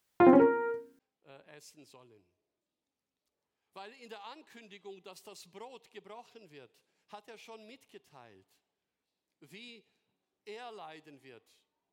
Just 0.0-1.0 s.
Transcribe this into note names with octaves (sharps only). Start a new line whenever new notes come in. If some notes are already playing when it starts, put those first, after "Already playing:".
F4
C4
C#4
A#4